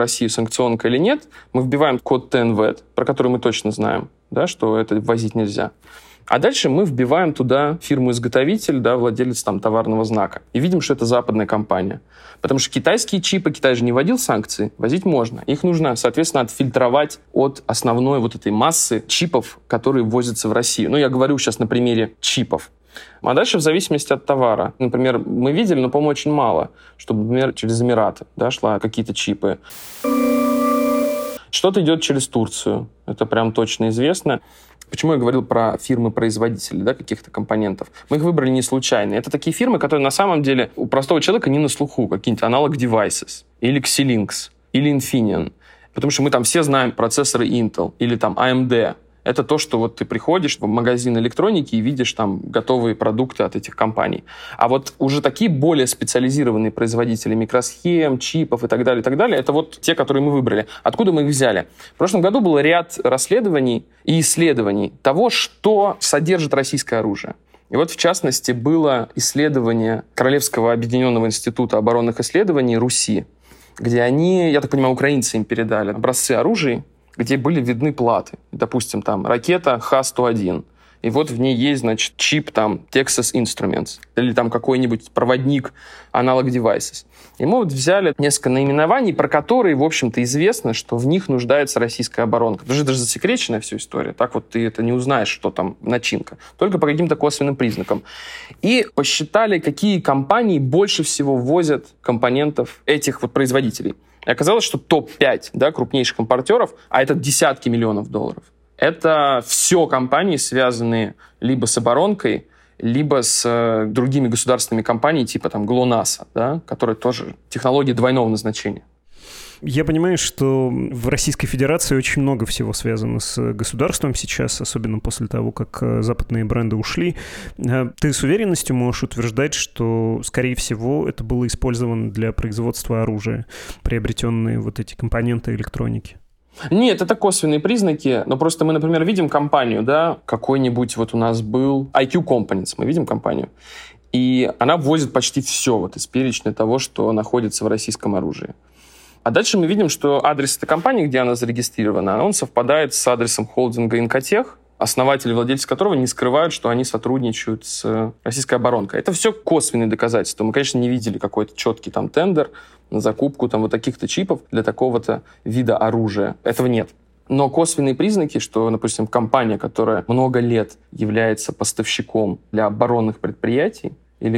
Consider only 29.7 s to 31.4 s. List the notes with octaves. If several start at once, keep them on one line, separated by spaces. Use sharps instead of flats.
B3 C#4 B4 C5 D5 D6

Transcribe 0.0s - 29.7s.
Россию санкционка или нет, мы вбиваем код TNVET, про который мы точно знаем, да, что это возить нельзя. А дальше мы вбиваем туда фирму-изготовитель, да, владелец там товарного знака. И видим, что это западная компания. Потому что китайские чипы, Китай же не вводил санкции, возить можно. Их нужно, соответственно, отфильтровать от основной вот этой массы чипов, которые ввозятся в Россию. Ну, я говорю сейчас на примере чипов. А дальше в зависимости от товара. Например, мы видели, но, по-моему, очень мало, чтобы, например, через Эмираты да, шла какие-то чипы.